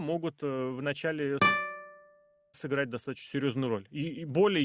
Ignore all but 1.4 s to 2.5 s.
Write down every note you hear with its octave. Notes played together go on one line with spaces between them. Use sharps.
D5